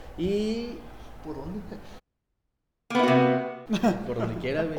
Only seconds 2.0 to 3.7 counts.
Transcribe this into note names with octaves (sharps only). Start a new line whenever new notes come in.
C3 A#3 B3 E4 F#4